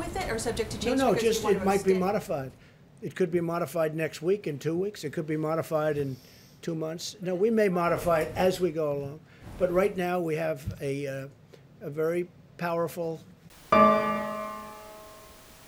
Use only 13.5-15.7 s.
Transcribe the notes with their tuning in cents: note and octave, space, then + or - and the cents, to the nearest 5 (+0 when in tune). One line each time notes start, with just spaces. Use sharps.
G#3 +40 D5 +0 D6 +0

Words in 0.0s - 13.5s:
with it, or subject to change no, you just, it might be modified. It could be modified next week, in two weeks, it could be modified in two months. No, we may modify it as we go along. But right now, we have a, uh, a very powerful